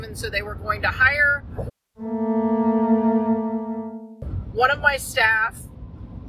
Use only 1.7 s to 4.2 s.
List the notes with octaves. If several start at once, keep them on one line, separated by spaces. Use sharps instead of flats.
A3 A#3